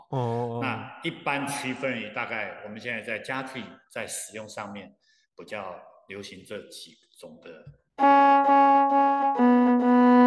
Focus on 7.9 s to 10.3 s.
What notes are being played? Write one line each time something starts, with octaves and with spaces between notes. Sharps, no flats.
C#4
C#4
C#4
B3
B3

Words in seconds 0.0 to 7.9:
哦。那一般区分于大概我们现在在家具在使用上面比较流行这几种的。